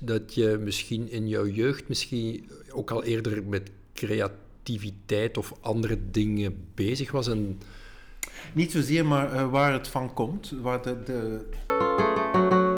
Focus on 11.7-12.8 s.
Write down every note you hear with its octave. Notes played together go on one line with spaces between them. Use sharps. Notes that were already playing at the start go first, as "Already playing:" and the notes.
Already playing: C#4 A4 B4
F4
A3 G#4
A3
F#3 F#4
F#3 F#4